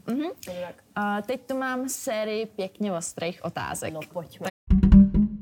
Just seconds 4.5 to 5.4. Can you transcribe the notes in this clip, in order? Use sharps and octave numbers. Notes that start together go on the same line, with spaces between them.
F#3
F#3
G3
G#3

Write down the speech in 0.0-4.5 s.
Mhm. Tak. A teď tu mám sérii pěkně ostrých otázek. No, pojďme.